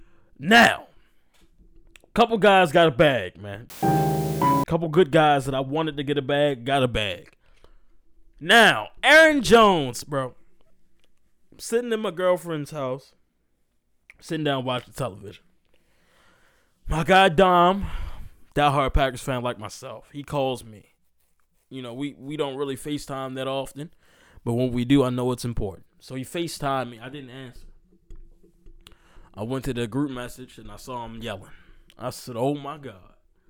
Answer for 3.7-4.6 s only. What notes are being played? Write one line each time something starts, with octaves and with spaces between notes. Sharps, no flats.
D#2 C#3 E3 G#3 C#4 G5
C#3 E3 G#3 C#4 B5